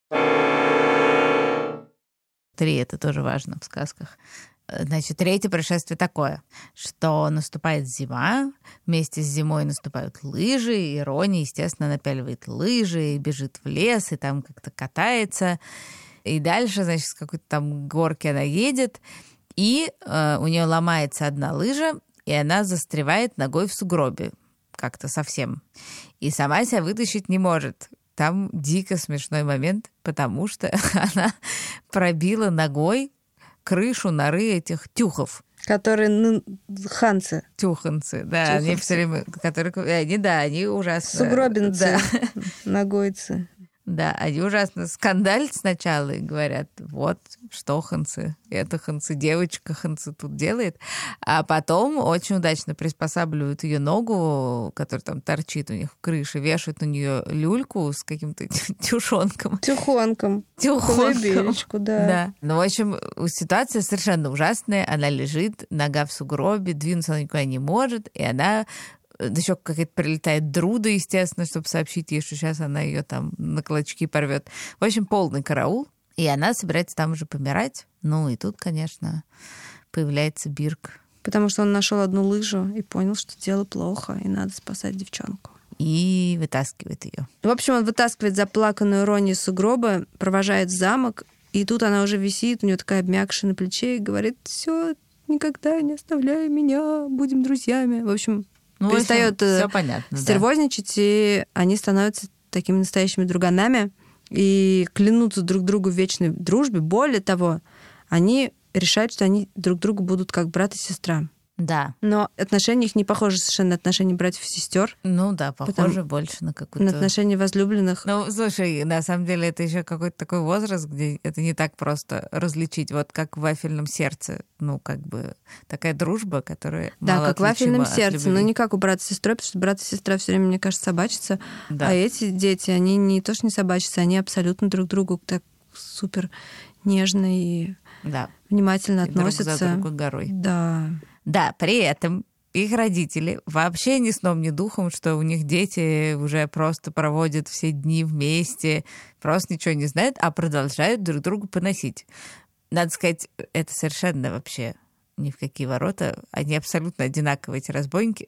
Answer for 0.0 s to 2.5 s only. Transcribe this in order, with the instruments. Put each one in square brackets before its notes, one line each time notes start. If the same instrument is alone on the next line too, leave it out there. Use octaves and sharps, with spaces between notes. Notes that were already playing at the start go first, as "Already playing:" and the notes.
[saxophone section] B2 D3 D#3 A#3 C#4 A4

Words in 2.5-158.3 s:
три это тоже важно в сказках. Значит, третье происшествие такое, что наступает зима, вместе с зимой наступают лыжи, и Рони, естественно, напяливает лыжи и бежит в лес, и там как-то катается. И дальше, значит, с какой-то там горки она едет, и э, у нее ломается одна лыжа, и она застревает ногой в сугробе как-то совсем. И сама себя вытащить не может. Там дико смешной момент, потому что она пробила ногой крышу норы этих тюхов. Которые ну, ханцы. Тюханцы, да. Тюханцы. Они все время, которые, они, да, они ужасно. Сугробинцы, да. ногойцы. Да, они ужасно скандалят сначала и говорят, вот, что Ханцы, это Ханцы, девочка Ханцы тут делает. А потом очень удачно приспосабливают ее ногу, которая там торчит у них в крыше, вешают на нее люльку с каким-то тюшонком. Тюхонком. Тюхонком. да. Да. Ну, в общем, ситуация совершенно ужасная. Она лежит, нога в сугробе, двинуться она никуда не может, и она еще какая-то прилетает Друда, естественно, чтобы сообщить ей, что сейчас она ее там на клочки порвет. В общем, полный караул. И она собирается там уже помирать. Ну и тут, конечно, появляется Бирк. Потому что он нашел одну лыжу и понял, что дело плохо, и надо спасать девчонку. И вытаскивает ее. В общем, он вытаскивает заплаканную Ронни из сугроба, провожает замок, и тут она уже висит, у нее такая обмякшая на плече, и говорит, все, никогда не оставляй меня, будем друзьями. В общем, Ну, перестает все э, понятно, да. стервозничать, и они становятся такими настоящими друганами и клянутся друг другу в вечной дружбе. Более того, они решают, что они друг другу будут как брат и сестра. Да. Но отношения их не похожи совершенно на отношения братьев и сестер, Ну да, похоже больше на на какую-то... отношения возлюбленных. Ну, слушай, на самом деле это еще какой-то такой возраст, где это не так просто различить, вот как в вафельном сердце, ну, как бы такая дружба, которая Да, мало как в вафельном сердце, но не как у брата с сестрой, потому что брат и сестра все время, мне кажется, собачатся. Да. А эти дети, они не то что не собачатся, они абсолютно друг к другу так супер нежно и Да, внимательно и друг относятся. за другой горой. Да. Да, при этом их родители вообще ни сном, ни духом, что у них дети уже просто проводят все дни вместе, просто ничего не знают, а продолжают друг другу поносить. Надо сказать, это совершенно вообще ни в какие ворота. Они абсолютно одинаковые, эти разбойники.